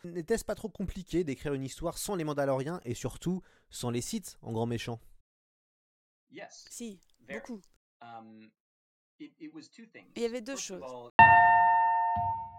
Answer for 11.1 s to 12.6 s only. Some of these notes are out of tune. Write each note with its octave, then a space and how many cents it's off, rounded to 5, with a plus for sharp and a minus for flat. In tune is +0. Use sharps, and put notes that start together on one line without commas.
F5 +20 A#5 -45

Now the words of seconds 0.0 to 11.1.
N'était-ce pas trop compliqué d'écrire une histoire sans les Mandaloriens et surtout sans les Sith en grand méchant? Si, beaucoup. Um, il y avait deux choses.